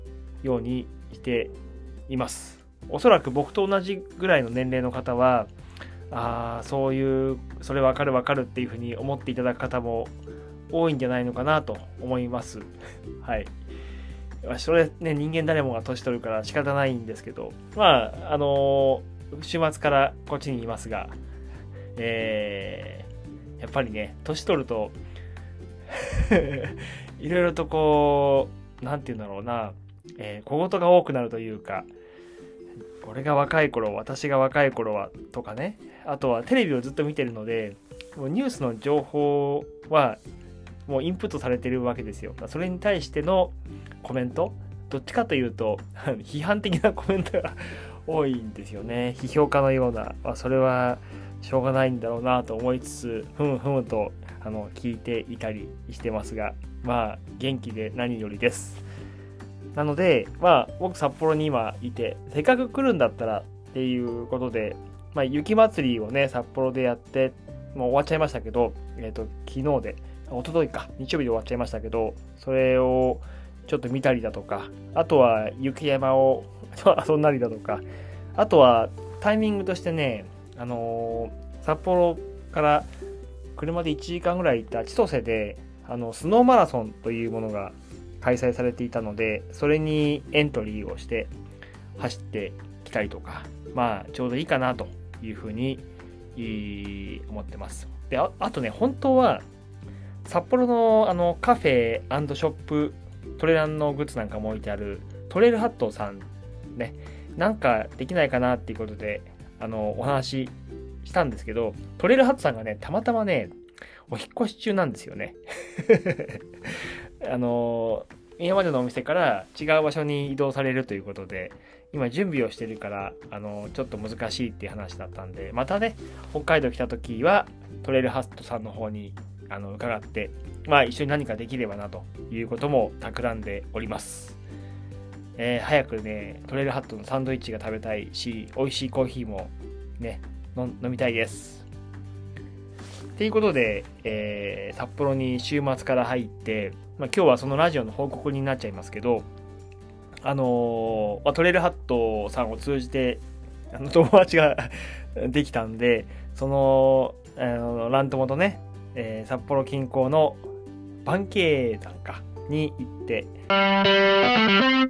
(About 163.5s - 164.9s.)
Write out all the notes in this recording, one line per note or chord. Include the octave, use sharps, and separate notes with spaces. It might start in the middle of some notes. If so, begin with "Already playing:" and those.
Already playing: G3
G3
B3
A3
G3
C4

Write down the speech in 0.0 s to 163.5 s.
ようにしていますおそらく僕と同じぐらいの年齢の方はああそういうそれ分かる分かるっていうふうに思っていただく方も多いんじゃないのかなと思いますはいそれね人間誰もが年取るから仕方ないんですけどまああのー、週末からこっちにいますがえー、やっぱりね、年取るといろいろとこう、なんて言うんだろうな、えー、小言が多くなるというか、俺が若い頃、私が若い頃は、とかね、あとはテレビをずっと見てるので、ニュースの情報は、もうインプットされてるわけですよ。それに対してのコメント、どっちかというと、批判的なコメントが多いんですよね。批評家のような、まあ、それは、しょうがないんだろうなと思いつつふむふむとあの聞いていたりしてますがまあ元気で何よりですなのでまあ僕札幌に今いてせっかく来るんだったらっていうことで、まあ、雪まつりをね札幌でやってもう終わっちゃいましたけど、えっ、ー、と昨日で一昨日か日曜日で終わっちゃいましたけどそれをちょっと見たりだとかあとは雪山を遊んだりだとかあとはタイミングとしてねあのー、札幌から 車で1時間ぐらい行った千歳で、あの、スノーマラソンというものが 開催されていたので、それにエントリーをして走ってきたりとか、まあ、ちょうどいいかなというふうに思ってます。で、ああとね、本当は、札幌のあのカフェショップ、トレランのグッズなんかも置いてあるトレイルハットさんね、なんかできないかなっていうことで、あの、お話ししたんですけど、トレイルハットさんがね、たまたまね、お引越し中なんですよね。あの、今までのお店から違う場所に移動されるということで、今準備をしてるから、あの、ちょっと難しいっていう話だったんで、またね、北海道来た時は、トレイルハットさんの方に、あの、伺って、まあ一緒に何かできればなということも企んでおります。えー、早くね、トレイルハットのサンドイッチが食べたいし、美味しいコーヒーもね、飲みたいです。ということで、えー、札幌に週末から入って、まあ、今日はそのラジオの報告になっちゃいますけど、あのー、トレイルハットさんを通じて、あの友達ができたんで、その、あのラントモとね、えー、札幌近郊のバンケー山かに行って、